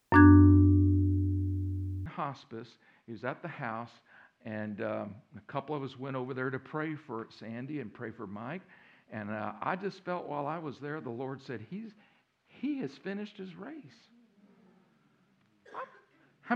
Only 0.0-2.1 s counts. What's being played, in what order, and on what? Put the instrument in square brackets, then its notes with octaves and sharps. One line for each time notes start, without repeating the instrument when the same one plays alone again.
[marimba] F#2 B3 D4 F#6 G#6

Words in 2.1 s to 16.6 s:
hospice, he was at the house, and um, a couple of us went over there to pray for Sandy and pray for Mike. And uh, I just felt while I was there, the Lord said, He's, He has finished His race. How